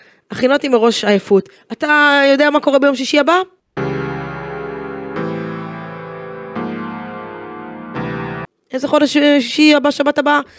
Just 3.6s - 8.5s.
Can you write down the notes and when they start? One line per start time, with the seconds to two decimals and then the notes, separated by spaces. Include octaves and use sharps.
3.77 C#2 C#3 E3 G3
5.16 A2 E3 G3 C4
6.55 G#2 F3 A#3
7.94 D2 C3 E3 G3